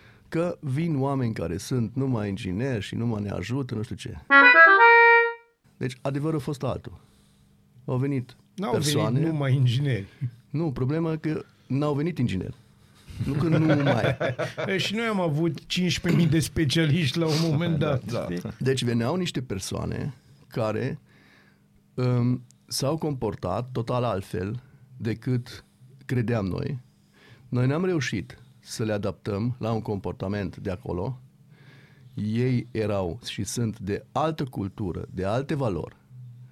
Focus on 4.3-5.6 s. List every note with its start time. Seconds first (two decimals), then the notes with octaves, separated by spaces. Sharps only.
4.31 C#4
4.43 B4
4.55 E4
4.67 G4
4.78 A#4